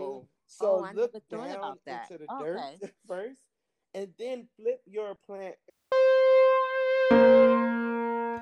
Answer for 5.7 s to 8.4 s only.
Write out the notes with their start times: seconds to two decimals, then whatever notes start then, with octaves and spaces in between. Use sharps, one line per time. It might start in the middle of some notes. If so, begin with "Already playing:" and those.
5.92 C5
7.11 A#3